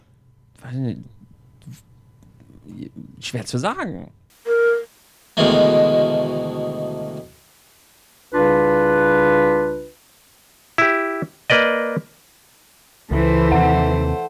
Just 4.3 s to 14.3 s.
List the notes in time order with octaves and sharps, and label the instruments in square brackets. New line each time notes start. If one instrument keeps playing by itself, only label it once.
[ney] A#4
[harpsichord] D2 B2 D#3 E3 G#3 A3
[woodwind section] C2 C#3 D4 F4 B4
[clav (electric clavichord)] E4 G4
A#3 B4 D5 D#5
[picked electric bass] C#2 [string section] E3 [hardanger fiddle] A3 C5
[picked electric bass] D#2 C3 [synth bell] F#5